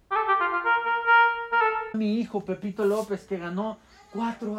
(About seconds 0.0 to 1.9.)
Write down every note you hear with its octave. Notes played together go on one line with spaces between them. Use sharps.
G4
A4
G4
F4
F4
A#4
A#4
A#4
A#4
A4